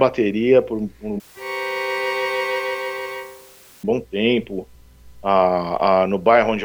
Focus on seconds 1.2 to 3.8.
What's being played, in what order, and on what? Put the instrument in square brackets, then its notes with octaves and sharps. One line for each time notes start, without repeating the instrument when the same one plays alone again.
[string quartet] G4 B4 C5 A#5 C#6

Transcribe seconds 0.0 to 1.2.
bateria por, um- por um